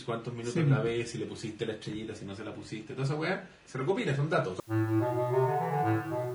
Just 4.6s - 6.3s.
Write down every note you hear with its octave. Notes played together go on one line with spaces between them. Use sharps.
A2
A2
B2
B2
C3
D3
E3
D3
A2
B2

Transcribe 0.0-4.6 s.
cuántos minutos Sí. la ves, si le pusiste la estrellita, si no se la pusiste, toda esa weá, se recopila, son datos.